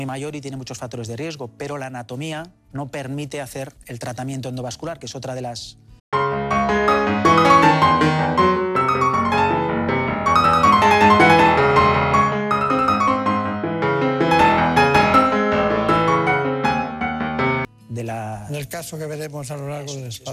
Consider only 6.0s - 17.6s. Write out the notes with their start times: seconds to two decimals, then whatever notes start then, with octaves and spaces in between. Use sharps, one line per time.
6.13 C#3 C6
6.31 C#2
6.51 C#2 C#6
6.69 G#3
6.88 C#4 D#6
7.07 G#2
7.25 E3 C#6
7.38 D#6
7.45 C#4
7.50 C#6
7.62 D#3 A5
7.82 E2 C6
8.01 D#3
8.19 E2
8.38 F#3 C6
8.56 F#3
8.75 C3 E6
8.89 D#6
8.95 C3
9.01 C#6
9.13 F#1 C#6
9.25 C6
9.32 C#3 G#5
9.38 A5
9.50 E3
9.69 F#1
9.89 C3
10.08 E1
10.26 E2 C#6
10.36 D#6
10.44 E2 E6
10.53 D#6
10.63 G#2 C#6
10.72 C6
10.82 G#3 A5
10.91 G#5
11.01 G#2 A5
11.10 C6
11.20 E3 F#5
11.30 G#5
11.38 E1 A5
11.57 C#3
11.76 E1 C6
11.94 C#3
12.13 G#3 C#6
12.32 G#3
12.51 C#3 D#6
12.61 E6
12.70 C4 D#6
12.79 E6
12.88 G#2 D#6
13.00 C#6
13.07 C4 C6
13.26 G#2 C6
13.45 G#2
13.64 E3
13.82 C#3
14.01 C4
14.20 E3
14.31 G#5
14.39 E1 A5
14.58 E2
14.76 C#3 G#5
14.94 E1 G#5
15.14 C4 E6
15.32 G#3
15.52 A1
15.70 A2
15.89 E3 E6
16.08 C#3 C#6
16.27 C#3 F#5
16.45 C4
16.64 D#2 G#5
16.83 D#2
17.01 D#2 F#5
17.20 D#2
17.39 C3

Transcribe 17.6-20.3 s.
De la, En el caso que veremos a lo largo del es espacio.